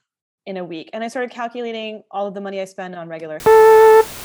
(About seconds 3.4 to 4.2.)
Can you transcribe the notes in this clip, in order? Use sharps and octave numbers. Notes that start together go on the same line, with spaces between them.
A4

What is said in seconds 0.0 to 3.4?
in a week, and I started calculating all of the money I spend on regular